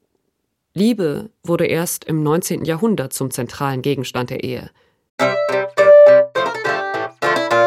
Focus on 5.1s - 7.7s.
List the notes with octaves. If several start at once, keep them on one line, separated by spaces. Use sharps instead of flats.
C3 G3 E5
C3 G3
A#2 G3 D5
C3 G3
A2 F3 A3 C5
A#4
A4
D3 F3 A3 G4
A2 E3 A3
D3 F3 A3 F4
E4
A#2 F4